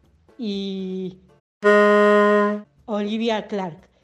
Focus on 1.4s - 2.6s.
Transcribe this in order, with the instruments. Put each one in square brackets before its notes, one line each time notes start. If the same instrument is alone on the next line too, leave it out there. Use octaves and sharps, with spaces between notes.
[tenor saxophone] G#3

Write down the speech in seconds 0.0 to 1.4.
y